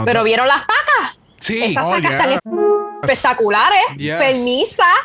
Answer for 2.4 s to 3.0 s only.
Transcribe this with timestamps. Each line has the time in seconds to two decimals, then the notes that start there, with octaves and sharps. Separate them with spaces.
2.45 A3
2.51 F4
2.57 G#4